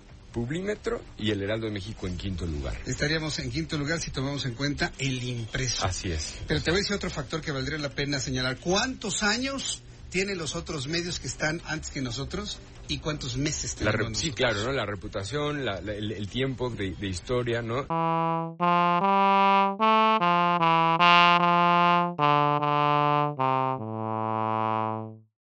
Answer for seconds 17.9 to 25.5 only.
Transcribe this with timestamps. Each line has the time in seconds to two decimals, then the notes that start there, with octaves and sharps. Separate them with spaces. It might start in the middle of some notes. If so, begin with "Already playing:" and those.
Already playing: E3
18.60 F3
19.01 G3
19.80 A3
20.20 F3
20.60 E3
20.99 F3
21.40 F3
22.19 D3
22.60 D3
23.39 C3
23.80 A2